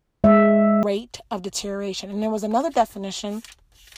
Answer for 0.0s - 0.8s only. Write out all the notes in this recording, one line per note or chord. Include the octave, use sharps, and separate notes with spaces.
G#3 E5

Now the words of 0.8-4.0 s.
rate of deterioration. And there was another definition